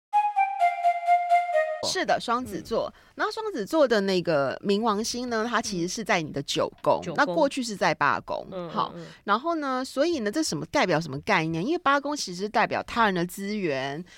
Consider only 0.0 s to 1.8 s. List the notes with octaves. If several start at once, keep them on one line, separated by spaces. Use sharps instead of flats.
G#5
G5
F5
F5
F5
F5
D#5